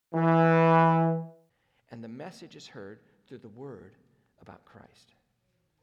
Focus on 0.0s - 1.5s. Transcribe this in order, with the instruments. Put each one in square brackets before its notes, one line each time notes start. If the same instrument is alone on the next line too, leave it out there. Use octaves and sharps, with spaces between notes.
[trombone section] E3